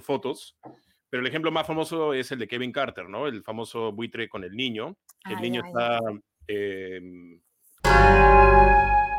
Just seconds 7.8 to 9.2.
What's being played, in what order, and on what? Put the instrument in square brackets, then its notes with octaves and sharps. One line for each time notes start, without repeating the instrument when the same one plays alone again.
[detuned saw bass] G1 [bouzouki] F#3 G3 F4 [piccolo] G#5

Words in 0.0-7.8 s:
fotos, pero el ejemplo más famoso es el de Kevin Carter, ¿no? El famoso buitre con el niño. El niño está em,